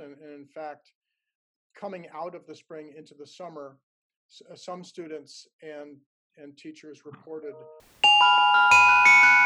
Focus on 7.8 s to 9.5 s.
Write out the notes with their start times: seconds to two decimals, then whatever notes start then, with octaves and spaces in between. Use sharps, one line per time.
8.04 G#5 F7
8.21 B5 F6
8.38 G#5
8.54 B5 F6
8.71 B5 D#7
8.89 F#6
9.05 B5 C#7
9.23 F#6